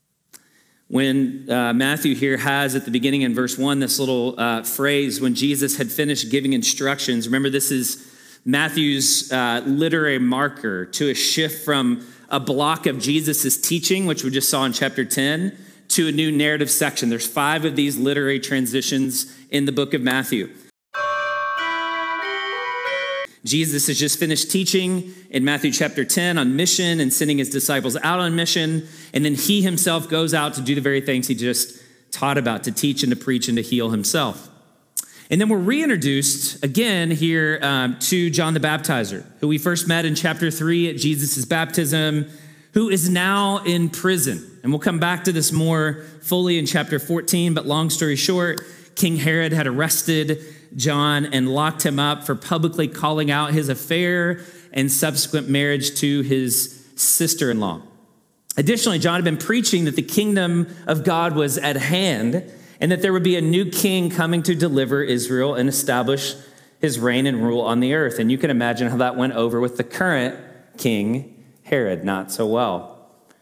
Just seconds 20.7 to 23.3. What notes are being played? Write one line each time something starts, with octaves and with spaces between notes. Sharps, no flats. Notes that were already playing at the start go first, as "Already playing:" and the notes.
D5 C#6 E6 G6
E4 F#6 B6 D7 F#7
G4 A#6 C#7 G7
B4
C#5 F#6 B6 D7 G7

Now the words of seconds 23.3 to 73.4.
Jesus has just finished teaching in Matthew chapter 10 on mission and sending his disciples out on mission. And then he himself goes out to do the very things he just taught about to teach and to preach and to heal himself. And then we're reintroduced again here um, to John the Baptizer, who we first met in chapter 3 at Jesus' baptism, who is now in prison. And we'll come back to this more fully in chapter 14, but long story short, King Herod had arrested John and locked him up for publicly calling out his affair and subsequent marriage to his sister in law. Additionally, John had been preaching that the kingdom of God was at hand and that there would be a new king coming to deliver Israel and establish his reign and rule on the earth. And you can imagine how that went over with the current king, Herod not so well.